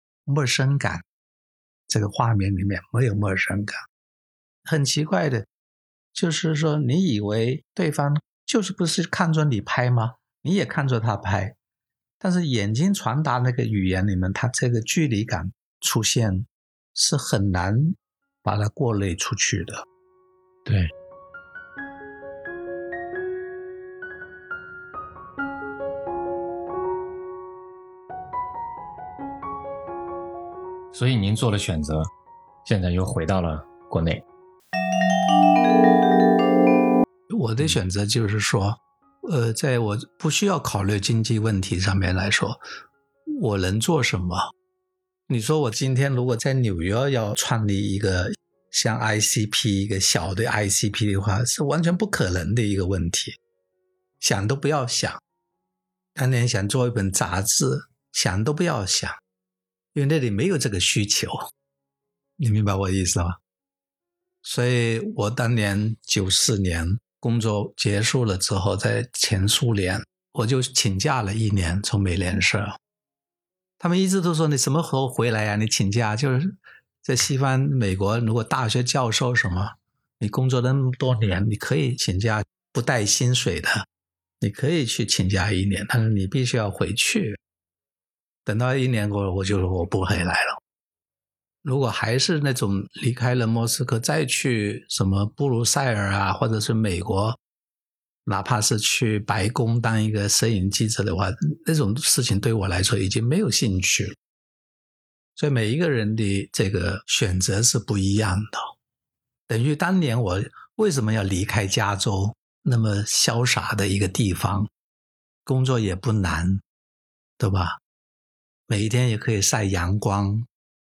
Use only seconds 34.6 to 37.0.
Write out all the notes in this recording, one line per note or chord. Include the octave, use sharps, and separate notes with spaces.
F#3 E5
F5
F#3
G5
G5
D4 F#5
E5
B3 A#4
G#4
A4
F#3
G4
F#3
A4
D4 C5
B3